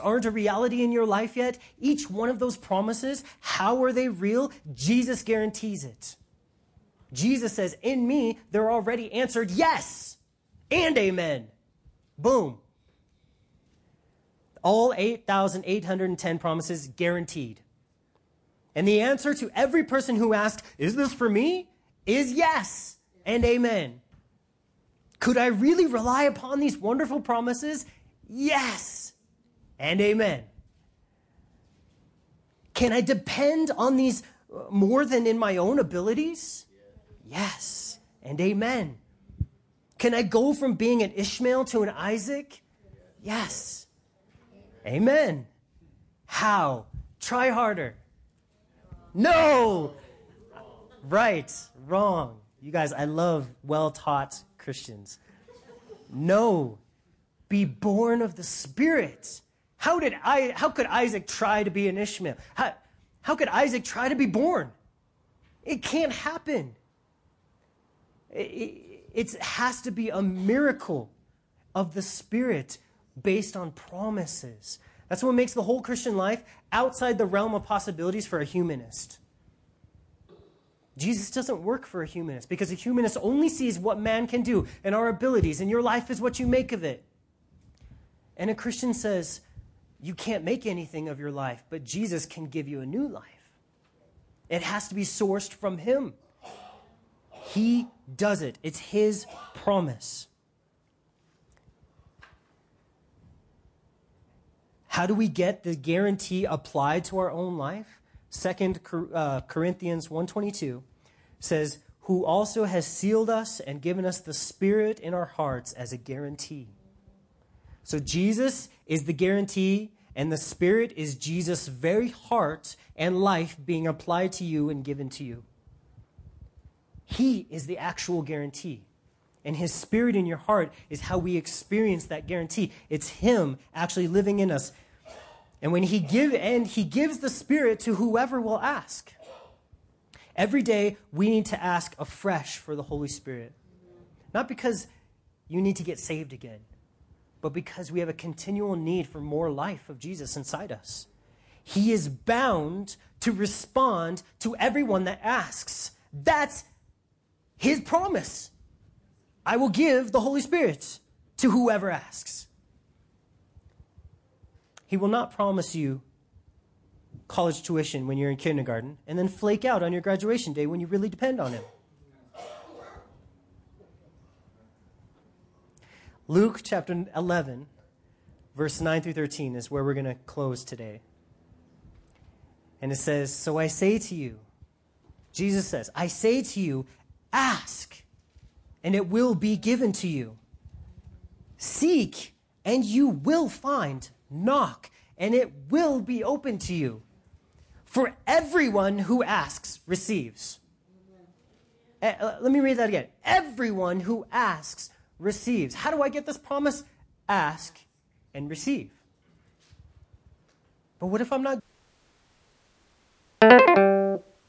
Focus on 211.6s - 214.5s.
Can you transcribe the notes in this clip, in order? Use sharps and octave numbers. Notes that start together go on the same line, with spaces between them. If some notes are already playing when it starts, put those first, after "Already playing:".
A3
B3
C5
F4
G3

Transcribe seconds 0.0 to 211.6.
aren't a reality in your life yet, each one of those promises, how are they real? Jesus guarantees it. Jesus says, in me, they're already answered yes and amen. Boom. All 8,810 promises guaranteed. And the answer to every person who asks, Is this for me? is yes and amen. Could I really rely upon these wonderful promises? Yes and amen. Can I depend on these more than in my own abilities? Yes and amen. Can I go from being an Ishmael to an Isaac? Yes. Amen. How? Try harder. No! Right, wrong. You guys, I love well taught Christians. No. Be born of the Spirit. How did I how could Isaac try to be an Ishmael? How, how could Isaac try to be born? It can't happen. It, it, it has to be a miracle of the Spirit based on promises. That's what makes the whole Christian life outside the realm of possibilities for a humanist. Jesus doesn't work for a humanist because a humanist only sees what man can do and our abilities, and your life is what you make of it. And a Christian says, You can't make anything of your life, but Jesus can give you a new life. It has to be sourced from Him. He does it, it's His promise. How do we get the guarantee applied to our own life? Second uh, Corinthians 122 says, who also has sealed us and given us the Spirit in our hearts as a guarantee. So Jesus is the guarantee, and the Spirit is Jesus' very heart and life being applied to you and given to you. He is the actual guarantee. And His Spirit in your heart is how we experience that guarantee. It's Him actually living in us. And when He give and He gives the Spirit to whoever will ask. Every day, we need to ask afresh for the Holy Spirit. Not because you need to get saved again, but because we have a continual need for more life of Jesus inside us. He is bound to respond to everyone that asks. That's his promise. I will give the Holy Spirit to whoever asks. He will not promise you college tuition when you're in kindergarten and then flake out on your graduation day when you really depend on him. Luke chapter 11, verse 9 through 13 is where we're going to close today. And it says, So I say to you, Jesus says, I say to you, ask, and it will be given to you. Seek, and you will find. Knock, and it will be open to you. For everyone who asks receives. Uh, let me read that again. Everyone who asks receives. How do I get this promise? Ask and receive. But what if I'm not